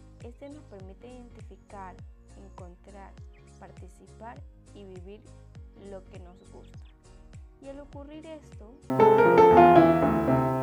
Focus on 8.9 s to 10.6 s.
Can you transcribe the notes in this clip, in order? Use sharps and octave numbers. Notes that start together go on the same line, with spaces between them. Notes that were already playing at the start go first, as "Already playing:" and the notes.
Already playing: C3
G#3 A4
A#4
F3
A4
E2
F4
E3 E4
D2
C3